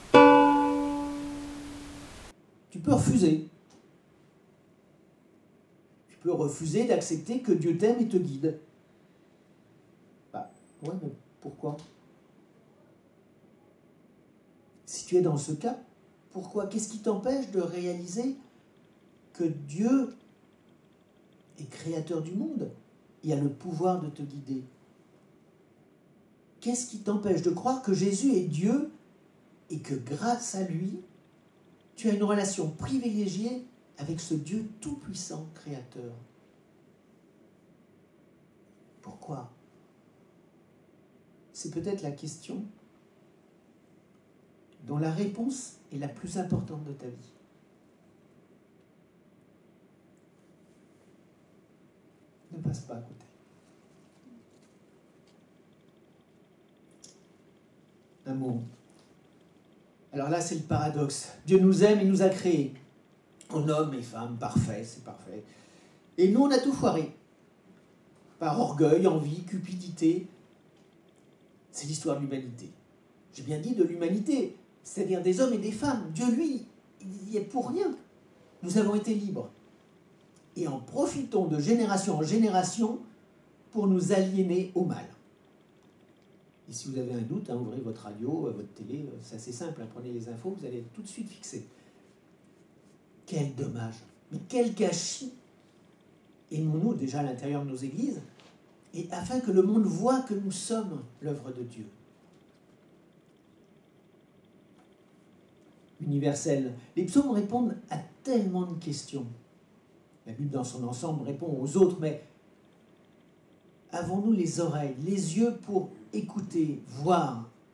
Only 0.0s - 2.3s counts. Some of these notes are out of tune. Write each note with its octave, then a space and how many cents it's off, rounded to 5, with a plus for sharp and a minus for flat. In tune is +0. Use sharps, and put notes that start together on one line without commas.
D4 -35 B4 +0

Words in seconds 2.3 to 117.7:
Tu peux refuser. Tu peux refuser d'accepter que Dieu t'aime et te guide. Bah, ouais, mais pourquoi? Si tu es dans ce cas, pourquoi? Qu'est-ce qui t'empêche de réaliser que Dieu est créateur du monde il a le pouvoir de te guider? Qu'est-ce qui t'empêche de croire que Jésus est Dieu et que grâce à lui, tu as une relation privilégiée avec ce Dieu tout-puissant créateur Pourquoi? C'est peut-être la question dont la réponse est la plus importante de ta vie. ne passe pas à côté. Mot. Alors là, c'est le paradoxe. Dieu nous aime et nous a créés en hommes et femmes parfaits, c'est parfait. Et nous, on a tout foiré. Par orgueil, envie, cupidité. C'est l'histoire de l'humanité. J'ai bien dit de l'humanité, c'est-à-dire des hommes et des femmes. Dieu, lui, il y est pour rien. Nous avons été libres et en profitons de génération en génération pour nous aliéner au mal. Et si vous avez un doute, hein, ouvrez votre radio, euh, votre télé, euh, c'est assez simple, hein, prenez les infos, vous allez tout de suite fixé. Quel dommage, mais quel gâchis Aimons-nous déjà à l'intérieur de nos églises, et afin que le monde voit que nous sommes l'œuvre de Dieu. Universel. Les psaumes répondent à tellement de questions. La Bible dans son ensemble répond aux autres, mais avons-nous les oreilles, les yeux pour écouter, voir